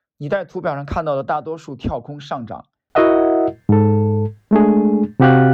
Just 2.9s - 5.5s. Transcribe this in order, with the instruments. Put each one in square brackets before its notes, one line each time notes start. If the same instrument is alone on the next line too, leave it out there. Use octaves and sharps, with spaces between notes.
[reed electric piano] E4 F#4 A#4 D#5 E5 F#5
G#2 A4
G#3 A3 D4 G#4
C3 C4 F#4 G4 F5 F#6